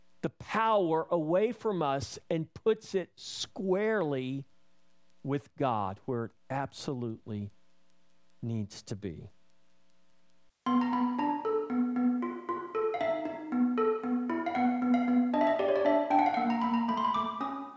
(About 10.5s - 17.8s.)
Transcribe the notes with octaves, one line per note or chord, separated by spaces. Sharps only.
B3 C6
A#5
B3 B5
D4 A#5
A4
B3
B3
F4
F4
A4
F5
D#4 E5
D#4
B3
A4
B3
E4
F5
B3 F#5
B3
F5
B3
D4 D#5
E5
D#5
G4 D5
C#5
D5
D4 E5
D4 G5
F#5
F5
A#3 F#5
A#5
A#3 B5
A#5
A3 B5
C6
B5
A3 D6
C#4 D#6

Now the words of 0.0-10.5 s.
the power away from us and puts it squarely with God where it absolutely needs to be.